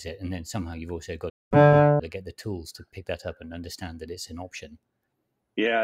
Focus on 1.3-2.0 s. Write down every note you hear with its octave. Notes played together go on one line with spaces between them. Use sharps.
D3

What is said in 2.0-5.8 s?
to get the tools to pick that up and understand that it's an option. Yeah,